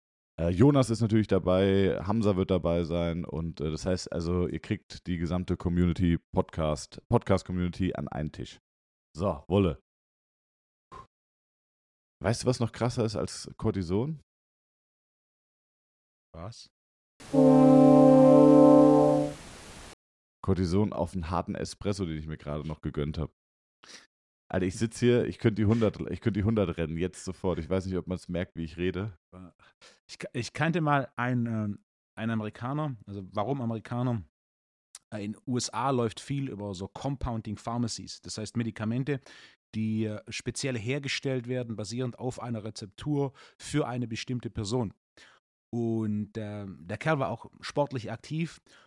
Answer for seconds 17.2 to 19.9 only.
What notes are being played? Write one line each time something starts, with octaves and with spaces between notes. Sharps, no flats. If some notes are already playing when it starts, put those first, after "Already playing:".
D3 C4